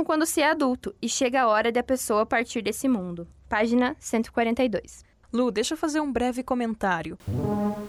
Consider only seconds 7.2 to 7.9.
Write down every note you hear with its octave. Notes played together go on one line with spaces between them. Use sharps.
G2
B2
D3
G#3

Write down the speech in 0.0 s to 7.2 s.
quando se é adulto e chega a hora de a pessoa partir desse mundo. Página 142. Lu, deixa eu fazer um breve comentário.